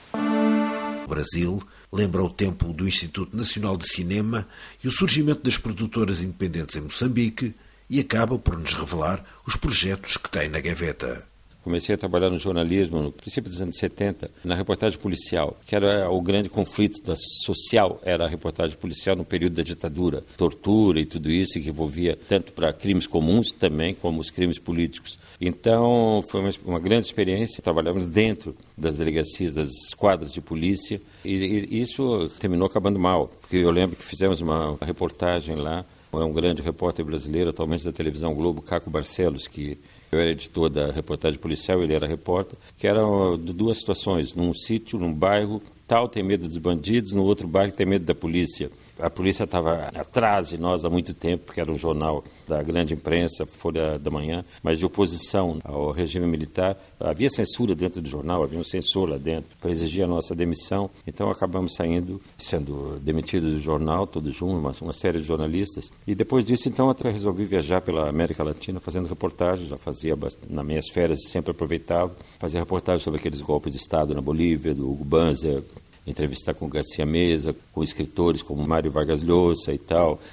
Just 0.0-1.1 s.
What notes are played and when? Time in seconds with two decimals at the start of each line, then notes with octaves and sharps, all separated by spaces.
0.14 A3 D4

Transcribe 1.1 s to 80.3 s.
Brasil, lembra o tempo do Instituto Nacional de Cinema e o surgimento das produtoras independentes em Moçambique e acaba por nos revelar os projetos que tem na gaveta. Comecei a trabalhar no jornalismo no princípio dos anos 70, na reportagem policial, que era o grande conflito da social, era a reportagem policial no período da ditadura, tortura e tudo isso que envolvia tanto para crimes comuns também como os crimes políticos. Então foi uma, uma grande experiência. Trabalhamos dentro das delegacias, das esquadras de polícia e, e isso terminou acabando mal, porque eu lembro que fizemos uma reportagem lá é um grande repórter brasileiro, atualmente da televisão Globo, Caco Barcelos, que eu era editor da reportagem policial, ele era repórter, que eram duas situações, num sítio, num bairro, tal tem medo dos bandidos, no outro bairro tem medo da polícia. A polícia estava atrás de nós há muito tempo, porque era um jornal da grande imprensa, Folha da Manhã, mas de oposição ao regime militar. Havia censura dentro do jornal, havia um censor lá dentro para exigir a nossa demissão. Então acabamos saindo, sendo demitidos do jornal, todos juntos, uma, uma série de jornalistas. E depois disso, então, até resolvi viajar pela América Latina fazendo reportagens. Já fazia nas minhas férias, sempre aproveitava. Fazia reportagens sobre aqueles golpes de Estado na Bolívia, do Banzer, entrevistar com Garcia Mesa, com escritores como Mário Vargas Llosa e tal.